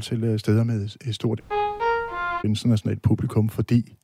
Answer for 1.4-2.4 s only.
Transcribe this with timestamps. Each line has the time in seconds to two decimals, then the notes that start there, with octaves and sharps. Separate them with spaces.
1.51 G#4
1.80 A#4
2.10 F4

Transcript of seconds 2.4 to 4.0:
internationalt publikum, fordi